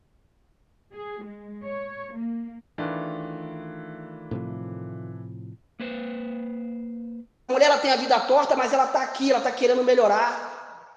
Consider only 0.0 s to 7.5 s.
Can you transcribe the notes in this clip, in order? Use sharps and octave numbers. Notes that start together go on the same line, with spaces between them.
G#4
G#3
C#5
A#3
D#3 E3 A3 D4 F4
A2 C3 F3
A#3 B4 C5